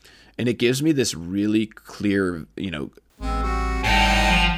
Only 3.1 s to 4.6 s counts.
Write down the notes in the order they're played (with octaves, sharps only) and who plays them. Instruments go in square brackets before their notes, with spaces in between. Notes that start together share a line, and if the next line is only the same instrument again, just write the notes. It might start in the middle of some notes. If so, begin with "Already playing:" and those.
[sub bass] A1 [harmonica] G#3 B3 [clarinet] C4
[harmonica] G3 F#4
[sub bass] G#1 [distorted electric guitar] A2 D#4 [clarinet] G3 [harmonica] F#5 G5 A5
[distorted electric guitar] F3